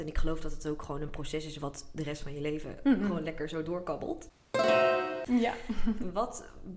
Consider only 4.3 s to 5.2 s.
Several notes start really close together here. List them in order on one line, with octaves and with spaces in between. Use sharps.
C5 E5 F#4 D#4